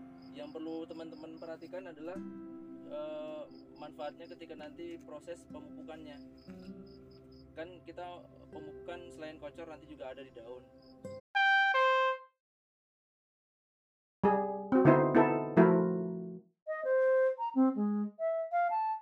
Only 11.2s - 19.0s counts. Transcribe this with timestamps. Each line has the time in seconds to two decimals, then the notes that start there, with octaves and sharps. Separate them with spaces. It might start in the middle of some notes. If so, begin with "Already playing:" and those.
11.36 G5
11.74 C5
14.24 G3 G#4
14.72 C4 F#4
14.85 D3 B3 D#4 E4 C5
15.15 B3 D#4 E4 A4
15.57 F3 A3 E4 F#4 A#4
16.67 D#5
16.85 C5
17.39 A#5
17.55 C4
17.76 G#3
18.19 E5
18.52 F5
18.70 A5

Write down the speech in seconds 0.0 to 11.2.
yang perlu teman-teman perhatikan adalah eh, manfaatnya ketika nanti proses pemupukannya. Kan kita pemupukan selain kocor nanti juga ada di daun.